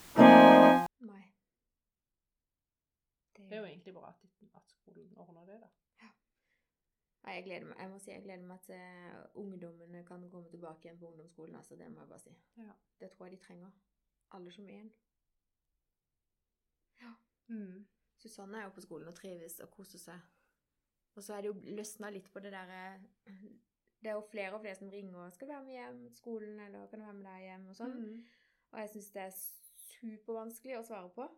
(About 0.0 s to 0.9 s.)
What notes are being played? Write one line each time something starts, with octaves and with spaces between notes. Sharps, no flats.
F3 A3 A#3 C4 D#4 D5 G#5